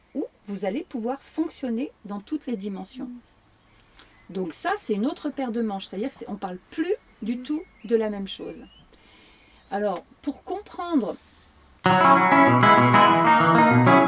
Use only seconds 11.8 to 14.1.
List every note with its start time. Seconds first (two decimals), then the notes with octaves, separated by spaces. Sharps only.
11.86 F#3
12.01 C#4 E4
12.17 F#3
12.32 C#4 E4
12.47 B2
12.63 G#3 B3 E4
12.78 B2
12.94 G#3 B3 E4
13.09 E3
13.25 A#3 D#4
13.40 E3
13.55 A#3 D#4
13.71 B2
13.87 F#3 C#4 E4 G#4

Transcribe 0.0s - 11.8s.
où vous allez pouvoir fonctionner dans toutes les dimensions. Donc ça, c'est une autre paire de manches, c'est-à-dire qu'on ne parle plus du tout de la même chose. Alors, pour comprendre